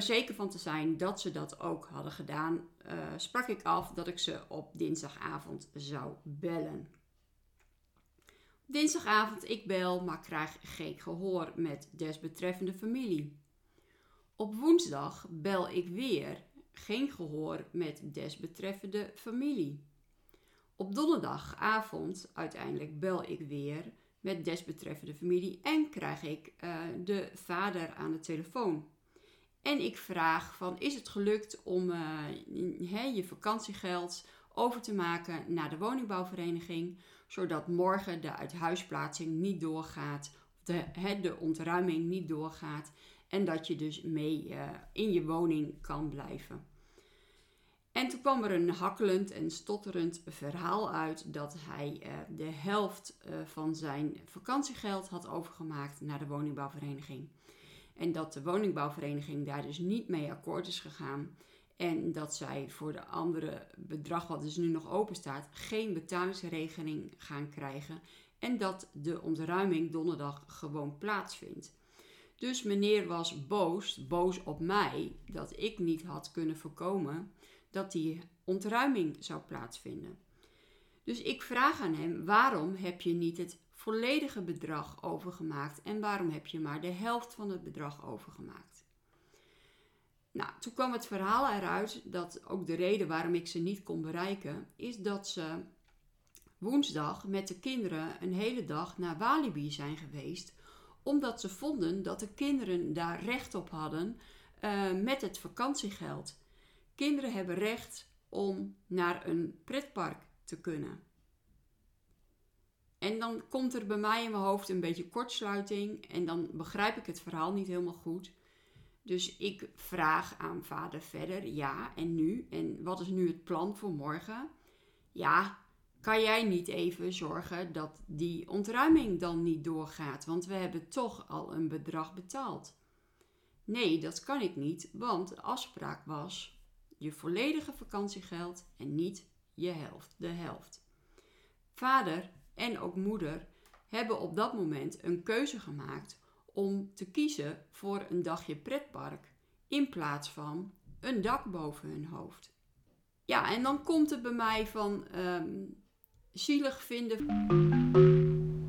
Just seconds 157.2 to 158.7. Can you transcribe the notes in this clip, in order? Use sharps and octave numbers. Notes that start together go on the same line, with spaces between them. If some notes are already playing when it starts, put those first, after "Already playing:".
Already playing: D4
G#3
D#3 F4
B3
D#3 F#4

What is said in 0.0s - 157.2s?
zeker van te zijn dat ze dat ook hadden gedaan, uh, sprak ik af dat ik ze op dinsdagavond zou bellen. Dinsdagavond ik bel, maar krijg geen gehoor met desbetreffende familie. Op woensdag bel ik weer, geen gehoor met desbetreffende familie. Op donderdagavond uiteindelijk bel ik weer met desbetreffende familie en krijg ik uh, de vader aan de telefoon. En ik vraag van is het gelukt om uh, je vakantiegeld over te maken naar de woningbouwvereniging, zodat morgen de uithuisplaatsing niet doorgaat, de, de ontruiming niet doorgaat en dat je dus mee uh, in je woning kan blijven. En toen kwam er een hakkelend en stotterend verhaal uit dat hij uh, de helft uh, van zijn vakantiegeld had overgemaakt naar de woningbouwvereniging. En dat de woningbouwvereniging daar dus niet mee akkoord is gegaan. En dat zij voor de andere bedrag, wat dus nu nog open staat, geen betalingsregeling gaan krijgen. En dat de ontruiming donderdag gewoon plaatsvindt. Dus meneer was boos, boos op mij, dat ik niet had kunnen voorkomen dat die ontruiming zou plaatsvinden. Dus ik vraag aan hem: waarom heb je niet het volledige bedrag overgemaakt en waarom heb je maar de helft van het bedrag overgemaakt? Nou, toen kwam het verhaal eruit dat ook de reden waarom ik ze niet kon bereiken, is dat ze woensdag met de kinderen een hele dag naar Walibi zijn geweest, omdat ze vonden dat de kinderen daar recht op hadden uh, met het vakantiegeld. Kinderen hebben recht om naar een pretpark te kunnen. En dan komt er bij mij in mijn hoofd een beetje kortsluiting en dan begrijp ik het verhaal niet helemaal goed. Dus ik vraag aan vader verder, ja, en nu? En wat is nu het plan voor morgen? Ja, kan jij niet even zorgen dat die ontruiming dan niet doorgaat? Want we hebben toch al een bedrag betaald. Nee, dat kan ik niet, want de afspraak was je volledige vakantiegeld en niet je helft, de helft. Vader en ook moeder hebben op dat moment een keuze gemaakt om te kiezen voor een dagje pretpark in plaats van een dak boven hun hoofd. Ja, en dan komt het bij mij van um, zielig vinden